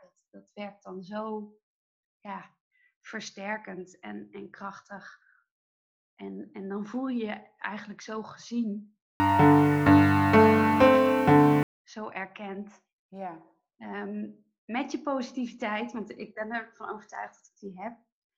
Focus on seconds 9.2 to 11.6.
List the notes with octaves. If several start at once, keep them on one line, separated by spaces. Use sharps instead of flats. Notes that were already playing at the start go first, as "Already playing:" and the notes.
Already playing: G2 A#5
D3
G2
A3
C4
D3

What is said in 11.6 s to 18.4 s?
zo erkend. Ja. Um, met je positiviteit, want ik ben ervan overtuigd dat ik die heb.